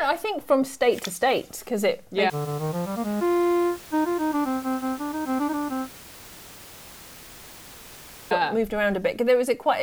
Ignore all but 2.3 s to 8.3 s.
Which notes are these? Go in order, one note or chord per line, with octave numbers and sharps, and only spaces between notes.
D3
D3
D#3
F3
G3
A#3
G#3
F4
D#4
F4
D#4
D4
C4
C4
C4
D4
D#4
C4
D4
D#4
D4
C4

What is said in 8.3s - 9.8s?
got moved around a bit. 'Cause There was a quite.